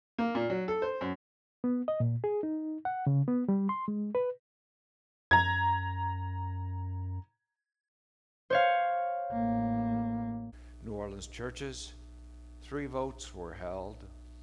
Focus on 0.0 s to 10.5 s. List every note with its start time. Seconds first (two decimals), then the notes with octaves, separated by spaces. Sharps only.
0.18 A#3
0.35 A#2
0.50 F#3
0.68 A4
0.82 C5
1.01 F#2
1.64 B3
1.88 D#5
2.00 A#2
2.24 G#4
2.43 D#4
2.85 F#5
3.07 C#3
3.28 B3
3.49 G3
3.69 C6
3.88 G#3
4.15 B4
5.31 F#2 A#5 G#6
8.50 C5 C#5 F5
9.32 A1 A#3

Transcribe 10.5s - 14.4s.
New Orleans churches. Three votes were held